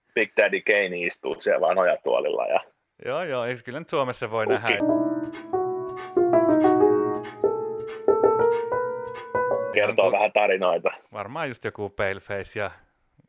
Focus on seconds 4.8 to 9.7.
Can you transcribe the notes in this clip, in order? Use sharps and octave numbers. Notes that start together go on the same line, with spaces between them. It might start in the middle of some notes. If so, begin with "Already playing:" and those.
Already playing: D4 D#4
E4
F#4
F4
E4
D#4
F#4
G#4
A4
A4
A4
A#4
B4
B4
C#5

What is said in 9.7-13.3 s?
kertoo jonkun, vähän tarinoita. Varmaan just joku Paleface ja